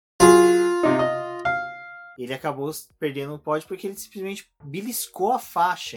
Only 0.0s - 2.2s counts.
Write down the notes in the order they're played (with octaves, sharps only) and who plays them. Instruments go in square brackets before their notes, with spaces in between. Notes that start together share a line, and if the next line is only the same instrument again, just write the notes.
[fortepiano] F#3 G#4 [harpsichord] F4
[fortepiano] C3 D#4
D#5
F5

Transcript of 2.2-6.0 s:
Ele acabou perdendo o pódio porque ele simplesmente beliscou a faixa.